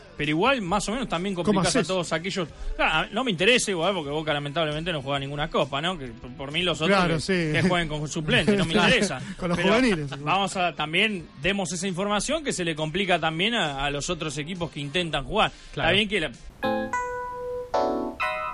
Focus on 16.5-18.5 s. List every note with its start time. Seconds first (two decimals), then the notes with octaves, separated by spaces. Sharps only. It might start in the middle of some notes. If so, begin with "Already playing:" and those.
16.63 A2 C4 G#5
16.93 B4
17.74 B3 C#4 D4 E4 F#4 A4
18.20 D#5 F#5 B5 C6 D#6 E6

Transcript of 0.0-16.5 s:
pero igual más o menos también ¿Cómo complicás a todos aquellos. Claro, no me interesa igual porque Boca lamentablemente no juega ninguna copa, ¿no? Que por, mí los otros Claro, que, sí. que jueguen con suplentes, no me interesa. con los Pero juveniles. Vamos a también demos esa información que se le complica también a, a los otros equipos que intentan jugar. Claro. Está bien que la-